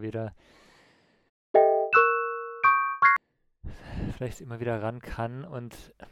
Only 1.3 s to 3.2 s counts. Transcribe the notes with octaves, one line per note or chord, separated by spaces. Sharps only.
G4 A4 D#5 E5 G5
A#4 C#6 E6 F#6 E7
C#6 D#6 G6 D7
C#6 F6 F#6 G#6 A#6 C7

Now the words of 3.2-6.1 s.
vielleicht immer wieder ran kann und